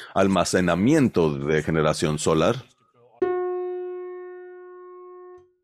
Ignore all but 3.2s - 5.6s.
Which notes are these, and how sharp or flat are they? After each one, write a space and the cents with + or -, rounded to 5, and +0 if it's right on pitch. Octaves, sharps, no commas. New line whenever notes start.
F#4 -40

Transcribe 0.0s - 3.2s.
almacenamiento de generación solar.